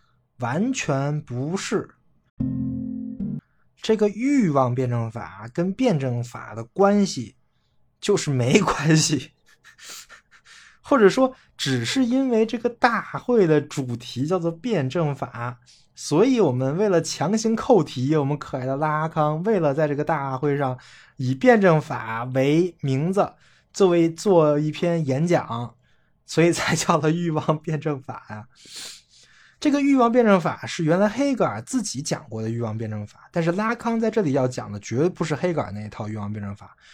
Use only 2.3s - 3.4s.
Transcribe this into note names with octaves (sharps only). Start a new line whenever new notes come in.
F2 C3 A3 C4
D3 G3 A#3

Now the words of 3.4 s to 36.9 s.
这个欲望辩证法跟辩证法的关系就是没关系。或者说，只是因为这个大会的主题叫做辩证法，所以我们为了强行扣题，我们可爱的拉康为了在这个大会上以辩证法为名字作为做一篇演讲，所以才叫了欲望辩证法呀。这个欲望辩证法是原来黑格尔自己讲过的欲望辩证法，但是拉康在这里要讲的绝不是黑格尔那一套欲望辩证法，